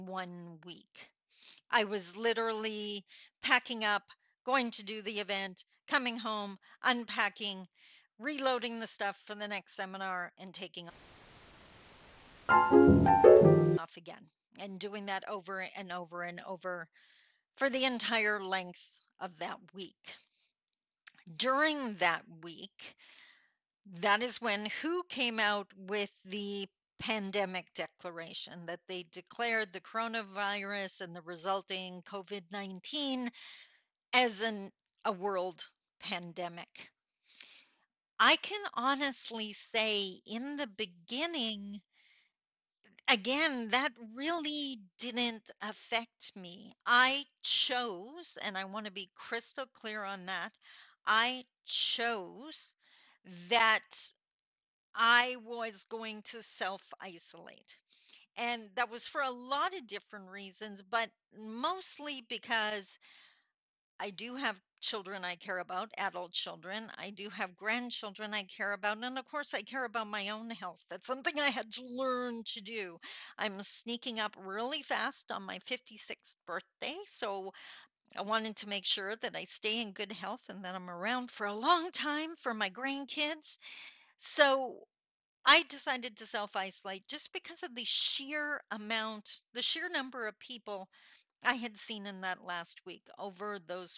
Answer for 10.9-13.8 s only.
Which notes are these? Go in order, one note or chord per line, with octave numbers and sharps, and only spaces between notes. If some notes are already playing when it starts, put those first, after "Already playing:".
G#5 A5 C6 F6
C#4 F4 G#4
E1
G5 A5
F#4 G#4 A4 B4 C#5 D#5
D#3 F3 G4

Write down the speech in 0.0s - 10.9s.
one week. I was literally packing up, going to do the event, coming home, unpacking, reloading the stuff for the next seminar, and taking